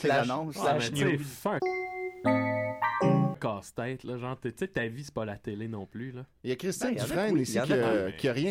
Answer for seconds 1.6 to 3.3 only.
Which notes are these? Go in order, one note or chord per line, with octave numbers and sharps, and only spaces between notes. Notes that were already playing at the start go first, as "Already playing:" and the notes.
F#4 C7
A2 C4 D#5 A5 B6 C#7
A5 A#5 C6 D6 G6 B6
C#3 E3 G3 G4 C#5